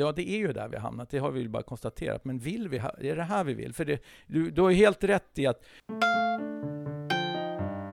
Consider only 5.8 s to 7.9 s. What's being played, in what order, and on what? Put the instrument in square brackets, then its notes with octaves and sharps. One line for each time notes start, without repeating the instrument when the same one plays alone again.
[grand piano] A3
[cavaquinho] F5
[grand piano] A3
D4
D3
D3
[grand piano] F3 [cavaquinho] G5
[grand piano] D#4
G2